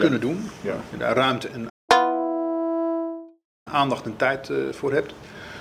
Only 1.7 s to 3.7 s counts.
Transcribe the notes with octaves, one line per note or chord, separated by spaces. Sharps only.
B3 E4 F4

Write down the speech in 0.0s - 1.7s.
kunnen doen. Ja. Je daar ruimte en